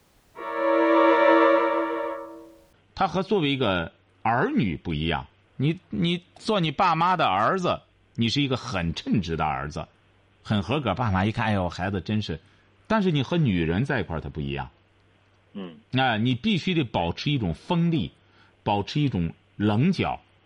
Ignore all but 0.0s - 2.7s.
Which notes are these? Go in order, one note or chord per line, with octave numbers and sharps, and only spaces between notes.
E4 A#4 C#5 D5